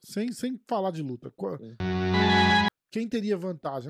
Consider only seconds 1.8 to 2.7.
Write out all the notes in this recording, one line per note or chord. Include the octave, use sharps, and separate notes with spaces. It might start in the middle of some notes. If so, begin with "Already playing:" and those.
Already playing: F#2
G#3 B5
A5
G#5 B5